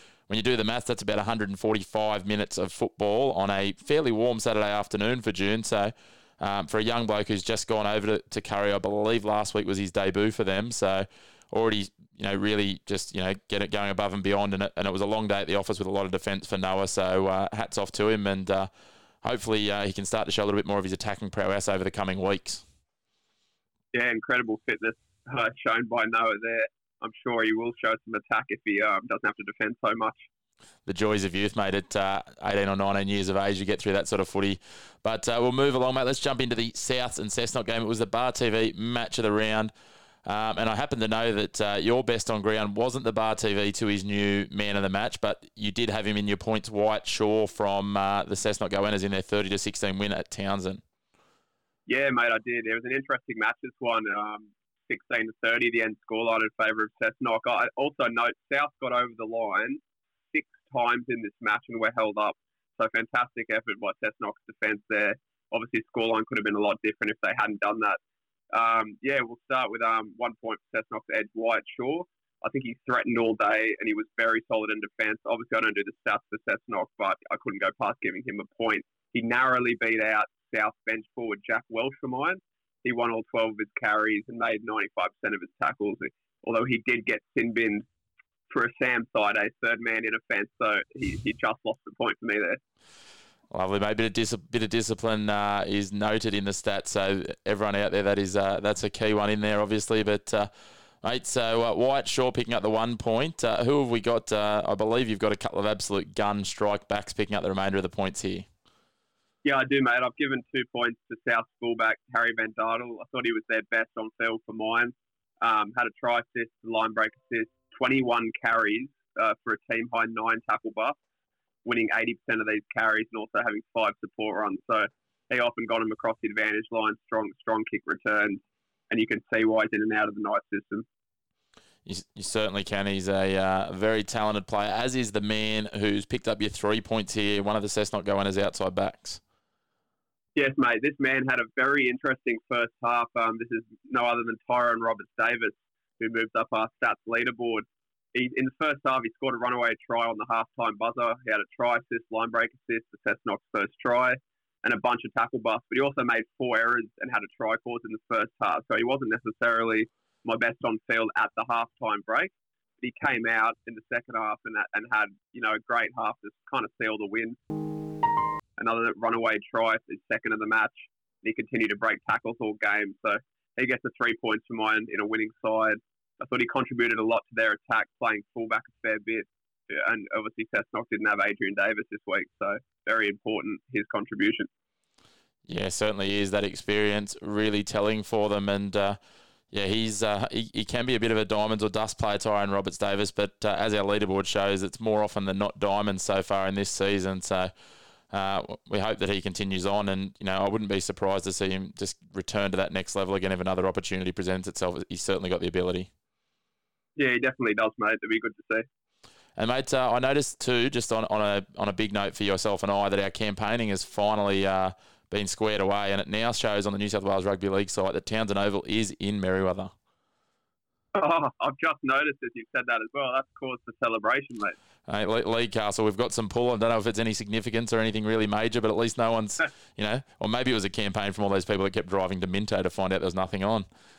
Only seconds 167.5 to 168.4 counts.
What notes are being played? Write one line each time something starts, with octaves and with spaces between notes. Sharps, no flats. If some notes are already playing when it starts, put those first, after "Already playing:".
Already playing: D#3 G#3
A#5
C6